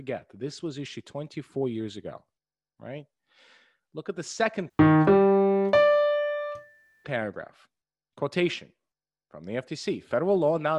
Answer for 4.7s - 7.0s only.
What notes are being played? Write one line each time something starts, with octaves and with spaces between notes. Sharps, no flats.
D#3
G3
D5